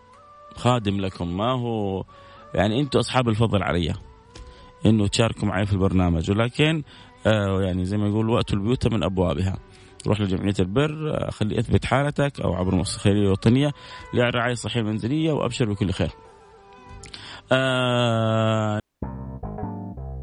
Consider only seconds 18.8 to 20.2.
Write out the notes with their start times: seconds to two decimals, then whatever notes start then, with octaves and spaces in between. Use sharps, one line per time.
19.02 C2 A#2
19.42 G#1 G#3
19.62 G#2 F#3 A#3 D4
19.97 C2